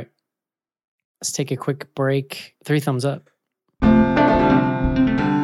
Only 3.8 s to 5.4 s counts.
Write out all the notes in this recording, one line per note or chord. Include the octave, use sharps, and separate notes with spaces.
C3 F3 A3
C4
F3 A3 D4
F3 A3
D4
D3 G3
C3 F3 C4
D4
C4
A3
D3 G3